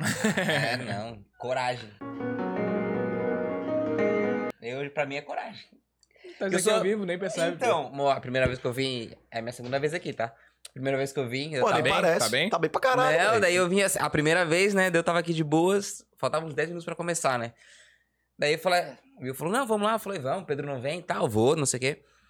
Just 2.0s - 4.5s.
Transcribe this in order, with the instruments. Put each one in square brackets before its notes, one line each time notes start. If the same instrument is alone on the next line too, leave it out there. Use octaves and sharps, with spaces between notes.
[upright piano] A#2 C#4
A#2 B3
A#2 F#3
A#2 G#3
G#3
A#2 A#3
A#2 B3
A#2 A#3
B3
A#3
A#2
A#2 C#4
A#2 D#4
A#2 A#3
G#3
A#2
A#3
A#2 B3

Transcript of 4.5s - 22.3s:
Eu, pra mim é coragem. Tá Eu sou- é ao vivo, nem percebe. pô. Então, mo, a primeira vez que eu vim. É a minha segunda vez aqui, tá? Primeira vez que eu vim. Eu Pô, tava... nem bem? parece. Tá bem? Tá bem pra caralho. Não, velho. daí eu vim assim, a primeira vez, né? daí Eu tava aqui de boas, faltava uns 10 minutos pra começar, né? Daí eu falei, o Will falou, não, vamos lá. Eu falei, vamos, Pedro não vem tal, vou, não sei o quê.